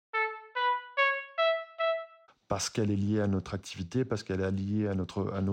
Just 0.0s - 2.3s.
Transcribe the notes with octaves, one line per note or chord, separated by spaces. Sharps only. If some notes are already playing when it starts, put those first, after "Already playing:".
A4
B4
C#5
E5
E5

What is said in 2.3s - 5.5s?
parce qu'elle est liée à notre activité, parce qu'elle est liée à, notre, à nos